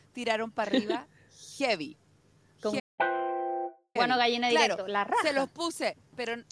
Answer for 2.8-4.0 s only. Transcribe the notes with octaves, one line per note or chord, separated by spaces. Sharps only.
F4 B4 C5 E5 G5